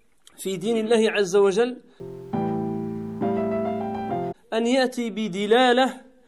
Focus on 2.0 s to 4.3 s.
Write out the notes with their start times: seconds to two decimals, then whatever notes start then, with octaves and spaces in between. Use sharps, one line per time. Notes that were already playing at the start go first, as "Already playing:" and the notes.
Already playing: C3 F3
2.33 A2 E3 G3 G5
3.21 A2 G3 F5
3.37 E5
3.51 E5
3.65 F5
3.80 G5
3.95 G5
4.09 C3 F3 F5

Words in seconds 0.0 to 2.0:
في دين الله عز وجل